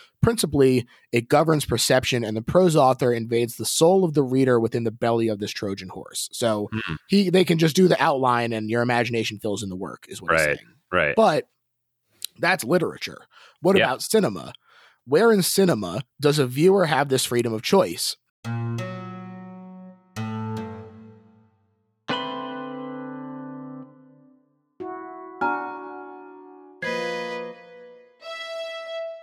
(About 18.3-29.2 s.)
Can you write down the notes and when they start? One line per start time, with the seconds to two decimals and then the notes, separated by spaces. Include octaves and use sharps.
18.45 A#2
18.78 F#3
20.16 A2
20.57 G2
22.09 D3 C4 B4 E5 B5 C6
24.80 E4 F#4
25.41 D4 F#4 G#5 A#5 F6
26.82 F3 A#3 B4 C5 D#5 G#6 C7
28.24 E5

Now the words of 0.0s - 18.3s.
Principally, it governs perception, and the prose author invades the soul of the reader within the belly of this Trojan horse. So Mhm. he they can just do the outline, and your imagination fills in the work, is what he's Right. saying. right, But that's literature. What Yeah. about cinema? Where in cinema does a viewer have this freedom of choice?